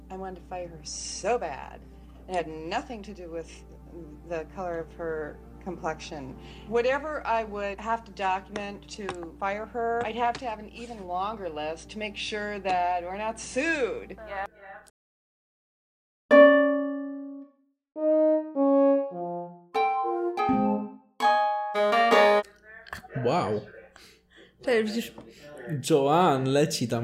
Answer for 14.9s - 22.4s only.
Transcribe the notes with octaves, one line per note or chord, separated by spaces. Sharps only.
C#4 D5
D#4
C#4
F3
A4 G5 C6
F4 A#4
G#4 G5 A5
G#3 C4
D#5 G#5 C#6
G#3
A#3 D5
G#3 A#4 C#5 A5